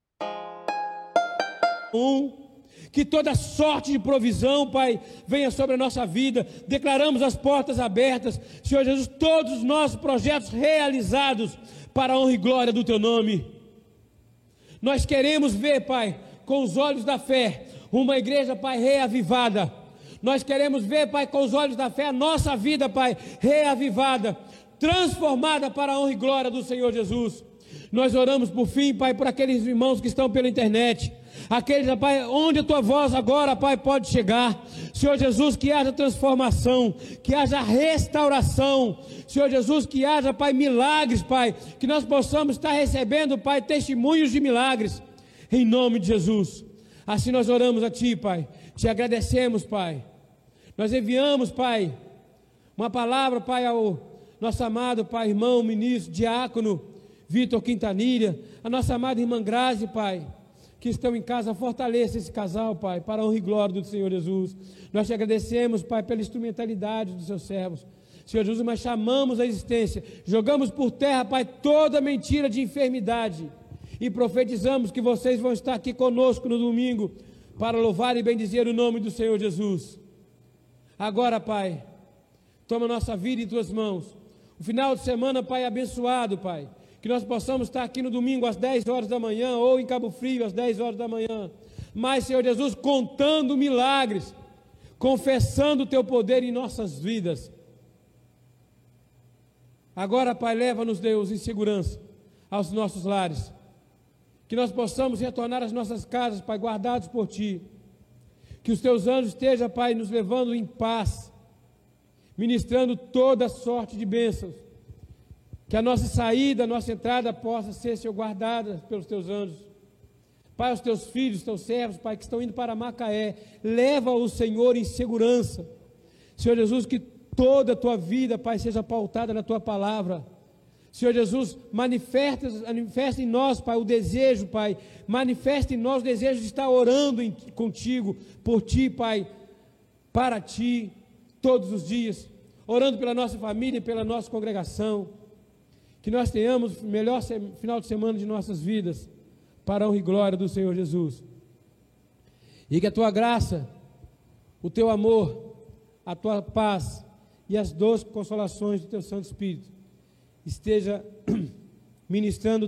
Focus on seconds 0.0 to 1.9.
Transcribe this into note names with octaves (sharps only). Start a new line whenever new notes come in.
F3 G#3
G#5
F5
G5
F5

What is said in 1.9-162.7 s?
um. Que toda sorte de provisão, Pai, venha sobre a nossa vida. Declaramos as portas abertas, Senhor Jesus, todos os nossos projetos realizados para a honra e glória do Teu nome. Nós queremos ver, Pai, com os olhos da fé, uma igreja, Pai, reavivada nós queremos ver, Pai, com os olhos da fé, a nossa vida, Pai, reavivada, transformada para a honra e glória do Senhor Jesus. Nós oramos por fim, Pai, por aqueles irmãos que estão pela internet. Aqueles, Pai, onde a tua voz agora, Pai, pode chegar. Senhor Jesus, que haja transformação, que haja restauração. Senhor Jesus, que haja, Pai, milagres, Pai. Que nós possamos estar recebendo, Pai, testemunhos de milagres. Em nome de Jesus. Assim nós oramos a Ti, Pai. Te agradecemos, Pai. Nós enviamos, Pai, uma palavra, Pai, ao nosso amado Pai, irmão, ministro, diácono, Vitor Quintanilha, a nossa amada irmã Grazi, Pai, que estão em casa, fortaleça esse casal, Pai, para a honra e glória do Senhor Jesus. Nós te agradecemos, Pai, pela instrumentalidade dos seus servos. Senhor Jesus, mas chamamos a existência, jogamos por terra, Pai, toda mentira de enfermidade e profetizamos que vocês vão estar aqui conosco no domingo para louvar e bendizer o nome do Senhor Jesus. Agora, Pai, toma nossa vida em tuas mãos. O final de semana, Pai, abençoado, Pai. Que nós possamos estar aqui no domingo às 10 horas da manhã ou em Cabo Frio às 10 horas da manhã. Mas, Senhor Jesus, contando milagres, confessando o teu poder em nossas vidas. Agora, Pai, leva-nos, Deus, em segurança aos nossos lares. Que nós possamos retornar às nossas casas, Pai, guardados por Ti que os teus anjos estejam, Pai, nos levando em paz, ministrando toda sorte de bênçãos. Que a nossa saída, a nossa entrada possa ser, Senhor, guardada pelos teus anjos. Pai, os teus filhos, os teus servos, Pai, que estão indo para Macaé, leva o Senhor em segurança. Senhor Jesus, que toda a tua vida, Pai, seja pautada na tua palavra Senhor Jesus, manifesta, manifesta em nós, Pai, o desejo, Pai, manifesta em nós o desejo de estar orando em, contigo, por Ti, Pai, para Ti, todos os dias, orando pela nossa família e pela nossa congregação, que nós tenhamos o melhor final de semana de nossas vidas, para a honra e glória do Senhor Jesus, e que a Tua graça, o Teu amor, a Tua paz e as doces consolações do Teu Santo Espírito, esteja ministrando